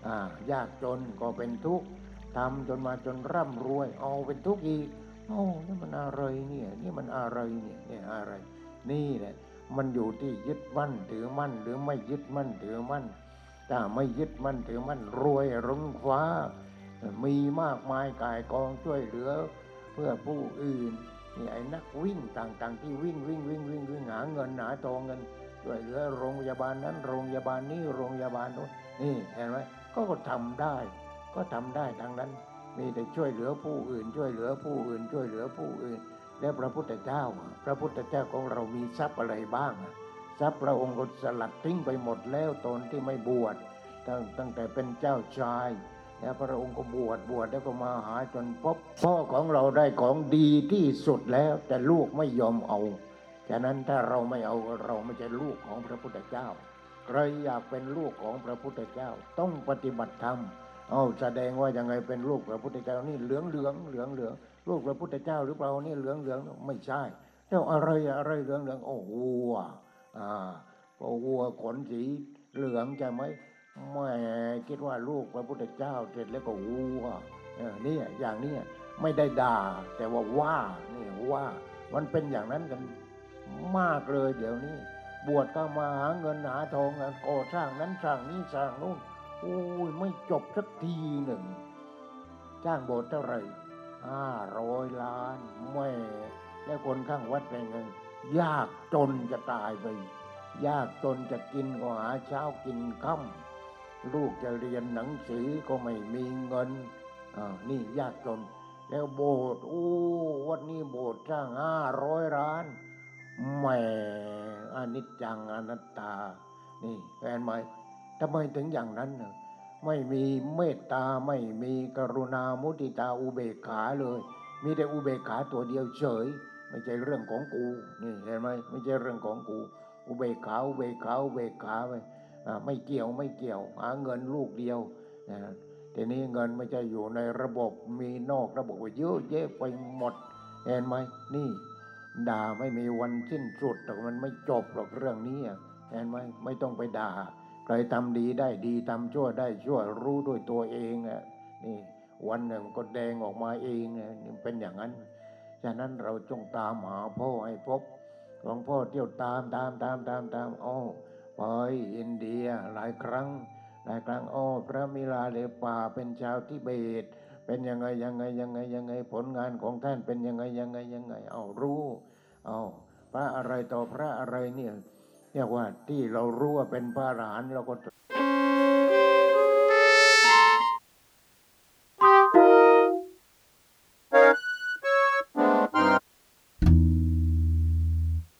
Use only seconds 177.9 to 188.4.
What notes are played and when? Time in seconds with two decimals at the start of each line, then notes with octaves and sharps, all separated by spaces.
178.11 C#4 C5
178.57 C#5
178.90 G4 C5
179.35 G#4
179.70 A4
180.24 A#5 C6
182.01 G4 C6 D#6 G6
182.34 E4 F#4 A#4 D#5 F5
184.14 C#4 D#4 A#4 C#5 F5
184.34 F#6
184.84 C#5 C#6 E6
185.37 G#3 A3 B3 C4 D4
185.75 G2 C3 D#4 G5 C6 F6
186.62 E2 D#4